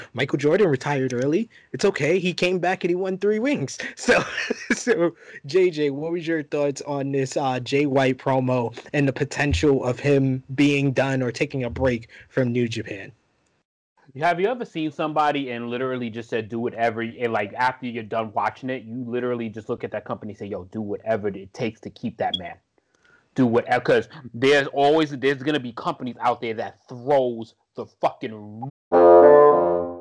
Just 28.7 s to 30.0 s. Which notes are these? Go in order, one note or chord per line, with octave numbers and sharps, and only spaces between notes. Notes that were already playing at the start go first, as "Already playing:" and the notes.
F2
D3
F2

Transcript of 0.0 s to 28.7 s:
Michael Jordan retired early. It's okay. He came back and he won three rings. So, so JJ, what was your thoughts on this uh, Jay White promo and the potential of him being done or taking a break from New Japan? Have you ever seen somebody and literally just said do whatever and like after you're done watching it, you literally just look at that company and say, "Yo, do whatever it takes to keep that man." Do whatever because there's always there's gonna be companies out there that throws the fucking